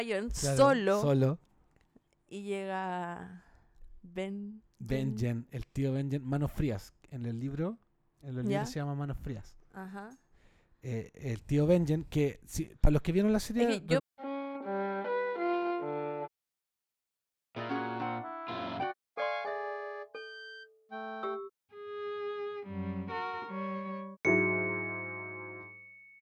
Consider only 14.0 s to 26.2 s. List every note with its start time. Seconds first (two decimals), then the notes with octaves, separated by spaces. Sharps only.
14.21 C#4
14.64 G3
15.08 B4
15.39 F4
15.81 D3
17.56 A#2 E4 G#4 D5 D#5
17.69 C#4 F#4 G#4 F#5
18.00 C4 D4 F#5
18.23 E4
18.48 F#2 A#2 F4
18.80 F#4 D5 G5
19.17 A4 D5 F5 G#5 C6 C#6
19.45 G#4 D5 E5 G#5
20.15 A4 G6
20.91 A3 G5
21.23 G4 E6
21.74 G#4
22.66 F#2 G3
23.11 F#4 A#4
23.46 G3 C#5
24.25 G#2 F#3 E4 C#7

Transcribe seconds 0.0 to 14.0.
Claro, Solo. Solo. Y llega Ben. Benjen, el tío Benjen, Manos Frías. En el libro, en los libros se llama Manos Frías. Ajá. Eh, el tío Benjen, que si, para los que vieron la serie, Es que yo